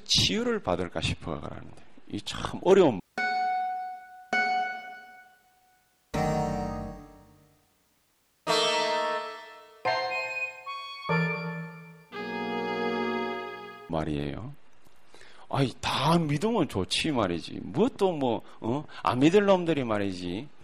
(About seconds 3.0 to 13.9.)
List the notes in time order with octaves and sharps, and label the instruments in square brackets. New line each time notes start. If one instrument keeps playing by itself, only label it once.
[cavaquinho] F#5
F#5
[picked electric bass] F#1 A3 D4 [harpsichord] D3 F#3 D#4 [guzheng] D#3
[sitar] A3 A#3 D#4
[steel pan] C5 A5 A#5 [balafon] E5 F#5 [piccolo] C6
[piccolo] D#7
C#6
[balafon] E3 [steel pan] A4 A#4 D5 [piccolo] D7
[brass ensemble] B1 F#3 A#3 [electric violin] G#4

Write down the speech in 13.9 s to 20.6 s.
말이에요. 아이 다 믿으면 좋지 말이지. 무엇도 뭐 어? 안 믿을 놈들이 말이지.